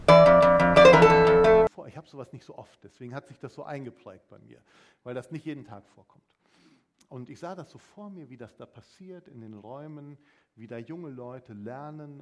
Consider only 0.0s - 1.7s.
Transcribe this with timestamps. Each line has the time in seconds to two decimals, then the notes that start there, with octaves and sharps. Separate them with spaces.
0.08 E3 D5
0.26 F2
0.42 F2
0.59 F2
0.76 F2 D5
0.85 C5
0.93 E3 A#4
1.02 A4
1.10 F2
1.27 F2
1.44 A3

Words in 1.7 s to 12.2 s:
vor. Ich habe sowas nicht so oft, deswegen hat sich das so eingeprägt bei mir, weil das nicht jeden Tag vorkommt. Und ich sah das so vor mir, wie das da passiert in den Räumen, wie da junge Leute lernen